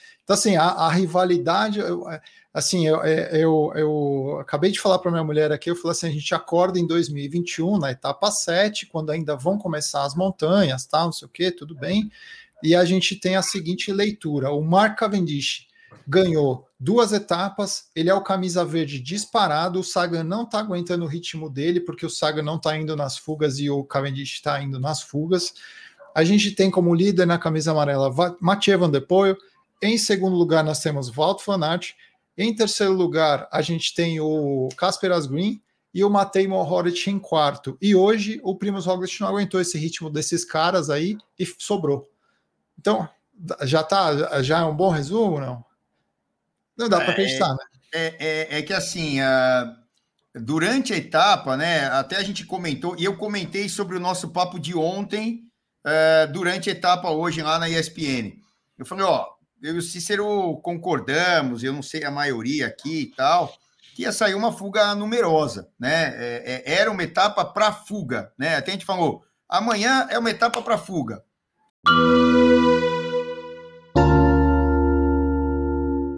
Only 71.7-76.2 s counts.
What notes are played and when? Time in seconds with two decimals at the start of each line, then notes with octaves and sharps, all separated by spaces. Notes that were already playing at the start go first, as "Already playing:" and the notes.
71.86 E2 B4 D6 F6 F#7
73.95 D2 C#4 F4 A#4 A5 F6